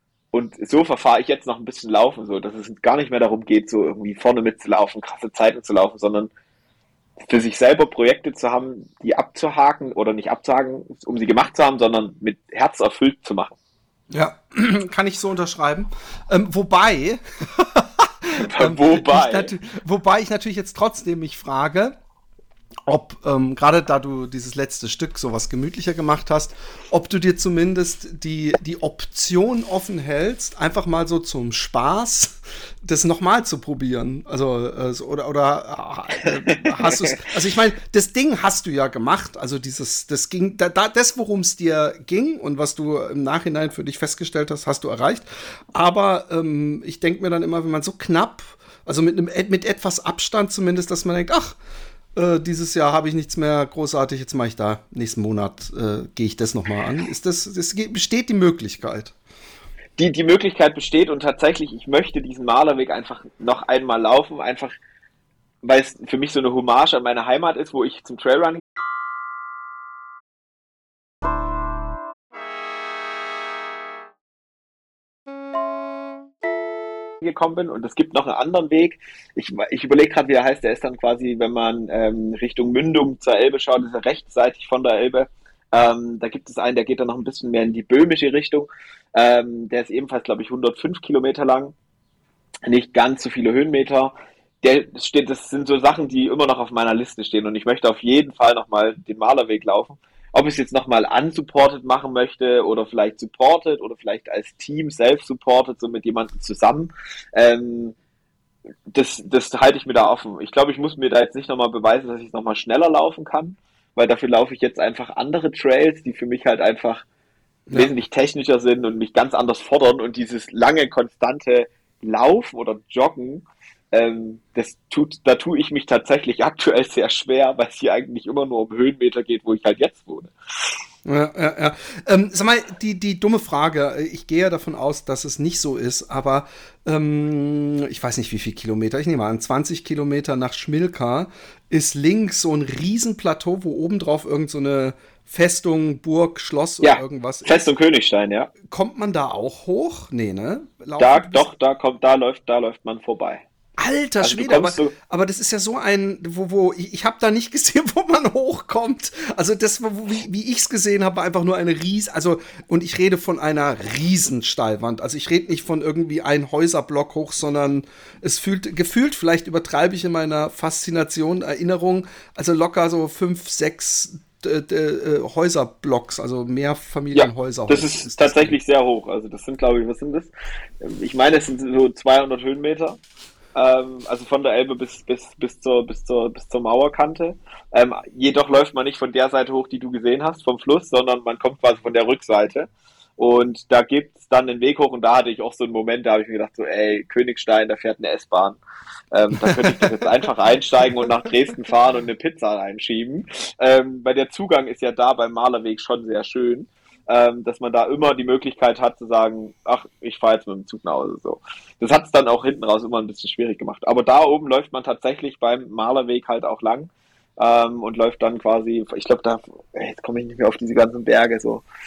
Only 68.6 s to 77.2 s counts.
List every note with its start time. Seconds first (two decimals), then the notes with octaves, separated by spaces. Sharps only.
68.76 C6 D6 D#6 F6 B6
71.22 D1 D4 E4 C5
72.34 G3 A#3 D#4 G#4 E5 C#6
75.27 C#4
75.54 E5 C6
76.43 F4 A4 E5 B6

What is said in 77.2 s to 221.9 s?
gekommen bin. Und es gibt noch einen anderen Weg. Ich, ich überlege gerade, wie der heißt. Der ist dann quasi, wenn man ähm, Richtung Mündung zur Elbe schaut, ist er rechtsseitig von der Elbe. Ähm, da gibt es einen, der geht dann noch ein bisschen mehr in die böhmische Richtung. Ähm, der ist ebenfalls, glaube ich, 105 Kilometer lang. Nicht ganz so viele Höhenmeter. Der steht, das sind so Sachen, die immer noch auf meiner Liste stehen. Und ich möchte auf jeden Fall nochmal den Malerweg laufen. ob ich es jetzt nochmal unsupported machen möchte oder vielleicht supported oder vielleicht als Team self-supported, so mit jemandem zusammen. Ähm, das, das halte ich mir da offen. Ich glaube, ich muss mir da jetzt nicht nochmal beweisen, dass ich es nochmal schneller laufen kann, weil dafür laufe ich jetzt einfach andere Trails, die für mich halt einfach ja. wesentlich technischer sind und mich ganz anders fordern und dieses lange, konstante Laufen oder Joggen, ähm, das tut, da tue ich mich tatsächlich aktuell sehr schwer, weil es hier eigentlich immer nur um Höhenmeter geht, wo ich halt jetzt wohne. Ja, ja, ja. Ähm, sag mal, die, die dumme Frage. Ich gehe ja davon aus, dass es nicht so ist, aber ähm, ich weiß nicht, wie viel Kilometer. Ich nehme an, 20 Kilometer nach Schmilka ist links so ein Riesenplateau, wo obendrauf irgend so eine Festung, Burg, Schloss ja, oder irgendwas ist. Festung Königstein, ja. Kommt man da auch hoch? Nee, ne? Laufen da, doch, da kommt, da läuft, da läuft man vorbei. Alter also Schwede, aber, aber, das ist ja so ein, wo, wo ich, ich habe da nicht gesehen, wo man hochkommt. Also das, wo, wie, wie ich es gesehen habe, einfach nur eine Ries, also und ich rede von einer Riesensteilwand. Also ich rede nicht von irgendwie ein Häuserblock hoch, sondern es fühlt, gefühlt, vielleicht übertreibe ich in meiner Faszination, Erinnerung, also locker so fünf, sechs äh, Häuserblocks, also mehr Familienhäuser. Ja, das ist, ist tatsächlich das sehr hoch. Also das sind, glaube ich, was sind das? Ich meine, es sind so 200 Höhenmeter. Ähm, also von der Elbe bis, bis, bis, zur, bis, zur, bis zur Mauerkante. Ähm, jedoch läuft man nicht von der Seite hoch, die du gesehen hast, vom Fluss, sondern man kommt quasi von der Rückseite. Und da gibt's dann den Weg hoch und da hatte ich auch so einen Moment, da habe ich mir gedacht, so, ey, Königstein, da fährt eine S-Bahn. Ähm, da könnte ich jetzt einfach einsteigen und nach Dresden fahren und eine Pizza reinschieben. Ähm, weil der Zugang ist ja da beim Malerweg schon sehr schön ähm, dass man da immer die Möglichkeit hat zu sagen, ach, ich fahre jetzt mit dem Zug nach Hause. So. Das hat es dann auch hinten raus immer ein bisschen schwierig gemacht. Aber da oben läuft man tatsächlich beim Malerweg halt auch lang ähm, und läuft dann quasi, ich glaube, da, jetzt komme ich nicht mehr auf diese ganzen Berge so.